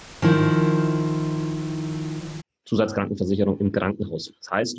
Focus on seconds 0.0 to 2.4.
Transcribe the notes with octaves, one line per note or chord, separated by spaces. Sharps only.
D#3 F3 E4